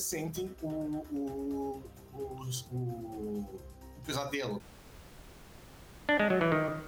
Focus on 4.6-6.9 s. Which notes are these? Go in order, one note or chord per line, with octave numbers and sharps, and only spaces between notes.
D4
G#3
F#3
E3
D#3